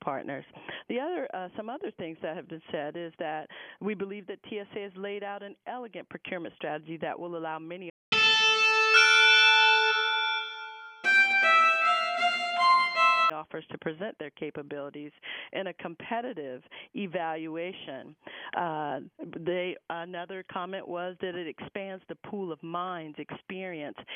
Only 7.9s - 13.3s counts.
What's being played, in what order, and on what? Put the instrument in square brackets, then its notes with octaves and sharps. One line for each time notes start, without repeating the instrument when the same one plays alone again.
[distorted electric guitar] A4
[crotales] F6 F#6 D7
[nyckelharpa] G5
E5
F5
F5
C6
E5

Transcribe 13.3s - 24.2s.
offers to present their capabilities in a competitive evaluation. Uh, they another comment was that it expands the pool of minds, experience,